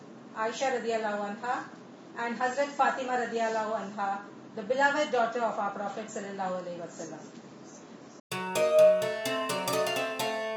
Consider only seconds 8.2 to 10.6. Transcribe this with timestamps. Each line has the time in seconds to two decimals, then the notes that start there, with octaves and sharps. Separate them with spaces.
8.32 F#3
8.55 A#3 D#5
8.79 F#3
9.02 A3
9.25 C4
9.49 F#3 D5
9.68 D5
9.73 A3 D#5
9.87 F5
9.96 C4 E5
10.19 A3 F5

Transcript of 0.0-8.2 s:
عائشہ رضی and حضرت فاطمہ رضی اللہ عنہا the beloved daughter of our prophet صلی اللہ علیہ